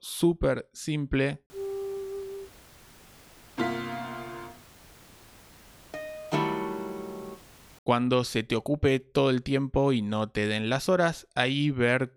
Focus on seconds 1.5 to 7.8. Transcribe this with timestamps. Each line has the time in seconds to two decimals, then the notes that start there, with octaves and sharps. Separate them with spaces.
1.53 G4
3.57 G1 C2 A#3 F4 F5 B6
5.94 D#5
6.32 D#3 F#3 G3 A3 E4